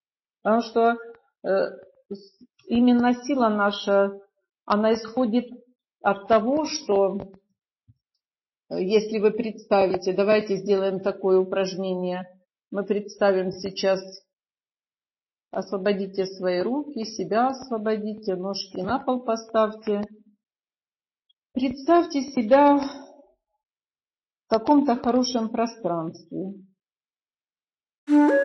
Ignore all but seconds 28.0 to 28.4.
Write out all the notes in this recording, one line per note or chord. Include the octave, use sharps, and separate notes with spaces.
D4
C#5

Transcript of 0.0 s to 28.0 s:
Потому что э, именно сила наша, она исходит от того, что если вы представите, давайте сделаем такое упражнение– мы представим сейчас, освободите свои руки, себя освободите, ножки на пол поставьте. Представьте себя в каком-то хорошем пространстве.